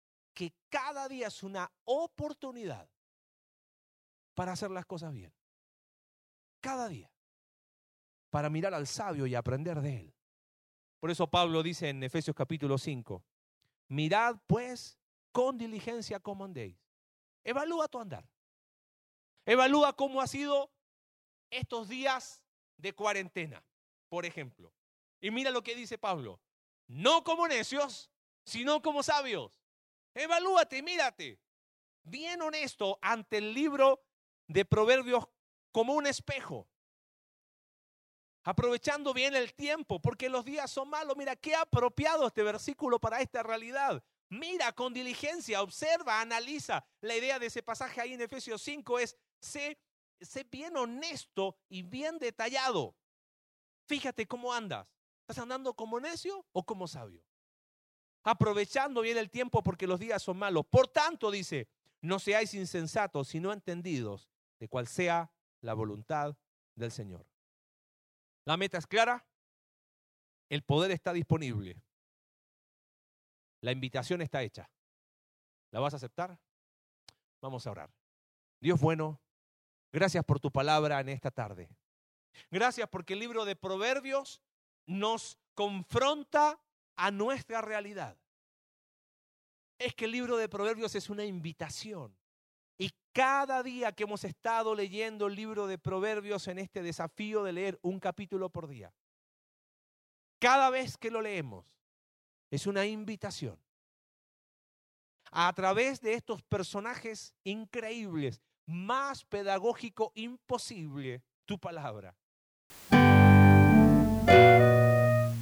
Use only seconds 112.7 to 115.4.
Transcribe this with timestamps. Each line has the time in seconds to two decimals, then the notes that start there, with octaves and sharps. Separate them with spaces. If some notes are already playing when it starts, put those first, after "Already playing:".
112.92 G2 D3 G3 B3 G5
113.68 F#1 A3
114.28 A#2 F#4 B4 D5 F5
114.59 D#5